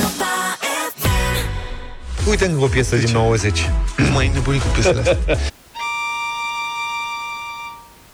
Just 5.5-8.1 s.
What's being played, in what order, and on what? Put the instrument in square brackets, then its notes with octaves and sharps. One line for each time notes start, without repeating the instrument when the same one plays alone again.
[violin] A#5 D6